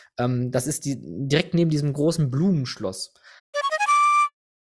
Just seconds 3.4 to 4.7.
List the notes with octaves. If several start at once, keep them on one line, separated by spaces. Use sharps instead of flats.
D5
C#6
D#5
G#5
D6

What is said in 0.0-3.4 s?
Ähm, das ist die, direkt neben diesem großen Blumenschloss